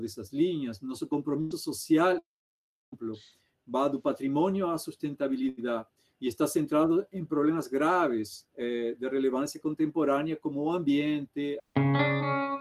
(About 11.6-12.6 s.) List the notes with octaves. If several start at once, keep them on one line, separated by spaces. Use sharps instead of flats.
C#3
C#4
C#3 D4
C#4